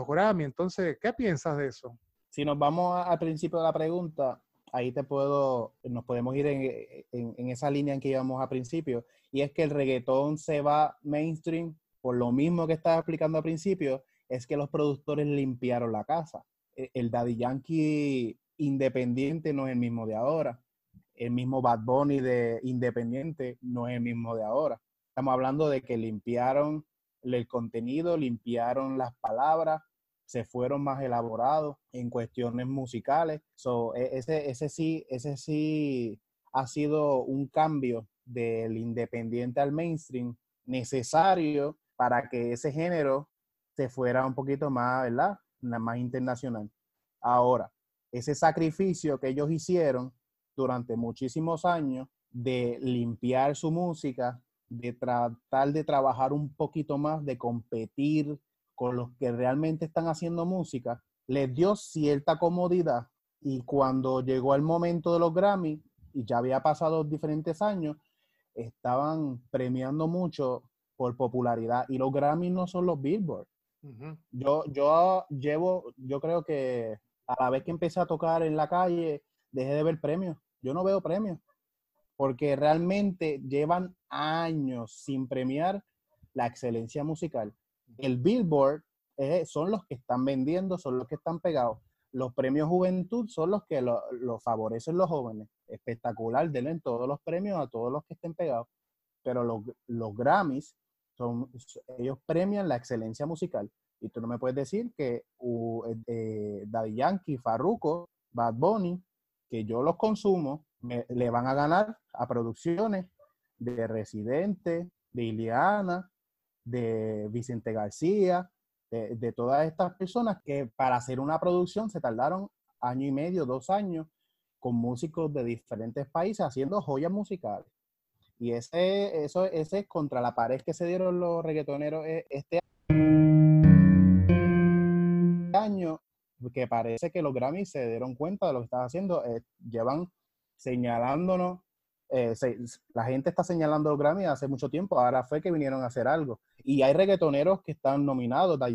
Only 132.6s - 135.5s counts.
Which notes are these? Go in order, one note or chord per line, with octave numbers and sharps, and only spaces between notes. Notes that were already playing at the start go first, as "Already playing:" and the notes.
D#3
F#2
F3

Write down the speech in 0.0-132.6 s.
los Grammys. Entonces, ¿qué piensas de eso? Si nos vamos al principio de la pregunta, ahí te puedo, nos podemos ir en, en, esa línea en que íbamos al principio, y es que el reggaetón se va mainstream por lo mismo que estaba explicando al principio, es que los productores limpiaron la casa. E, el Daddy Yankee independiente no es el mismo de ahora. El mismo Bad Bunny de independiente no es el mismo de ahora. Estamos hablando de que limpiaron el contenido, limpiaron las palabras, se fueron más elaborados en cuestiones musicales. So, e, ese, ese sí, ese sí ha sido un cambio del independiente al mainstream necesario para que ese género se fuera un poquito más, ¿verdad? Más internacional. Ahora, ese sacrificio que ellos hicieron durante muchísimos años de limpiar su música, de tratar de trabajar un poquito más, de competir con los que realmente están haciendo música, les dio cierta comodidad y cuando llegó el momento de los Grammy, y ya había pasado diferentes años, estaban premiando mucho por popularidad y los Grammy no son los Billboard. Yo, yo llevo, yo creo que a la vez que empecé a tocar en la calle, dejé de ver premios. Yo no veo premios porque realmente llevan años sin premiar la excelencia musical. El Billboard eh, son los que están vendiendo, son los que están pegados. Los premios Juventud son los que lo, favorecen los jóvenes. Espectacular, denle todos los premios a todos los que estén pegados. Pero los, los Grammys, son, ellos premian la excelencia musical. Y tú no me puedes decir que uh, Daddy Yankee, Farruko, Bad Bunny, que yo los consumo, le van a ganar a producciones de Residente, de Iliana, de Vicente García, de, todas estas personas que para hacer una producción se tardaron año y medio, dos años, con músicos de diferentes países haciendo joyas musicales. Y ese, eso, ese es contra la pared que se dieron los reggaetoneros eh, este